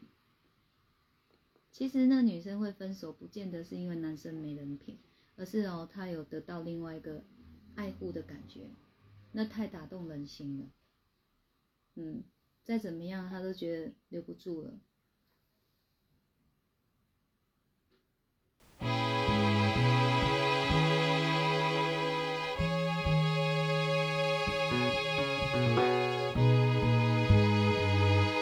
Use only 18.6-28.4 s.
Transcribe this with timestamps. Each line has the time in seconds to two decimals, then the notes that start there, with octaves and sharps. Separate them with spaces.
18.81 A#2 C#4 E4 G#4 B4 G5
19.27 G#2
19.75 B2
20.22 C#3
20.70 D#3
22.58 E3 G#4 C#5 G#5
23.05 D#3
24.47 D#3
24.71 B2
24.93 D#3
25.18 C#3
25.42 C#3
25.53 B2
25.65 A#2
25.77 B2
26.35 B2 D#4 G#4 B4
26.82 A#2
27.29 G#2
27.77 G2